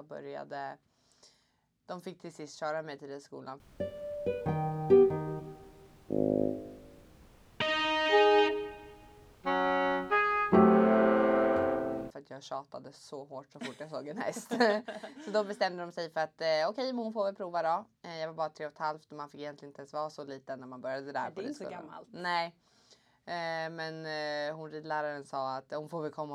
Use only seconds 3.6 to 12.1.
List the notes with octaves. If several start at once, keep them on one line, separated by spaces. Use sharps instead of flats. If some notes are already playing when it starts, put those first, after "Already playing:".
D5
B4
D#3 G5
B3 G4
D#3
G#1
D#4 D#5
G#4
F#3 C#4
G#4
E2 A2 C3 F#3 A3 G4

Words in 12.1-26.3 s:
för att jag tjatade så hårt så fort jag såg en häst. så då bestämde de sig för att eh, okej, okay, hon får väl prova då. Eh, jag var bara tre och ett halvt och man fick egentligen inte ens vara så liten när man började där. Nej, det är inte så gammalt. Nej. Eh, men eh, hon ridläraren sa att hon får väl komma